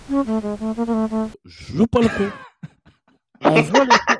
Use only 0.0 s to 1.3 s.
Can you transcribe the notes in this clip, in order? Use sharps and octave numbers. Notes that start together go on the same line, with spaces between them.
C#4
A3
G#3
A3
A#3
A#3
A3
A3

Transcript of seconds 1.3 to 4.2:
je joue pas le coup. envoie les,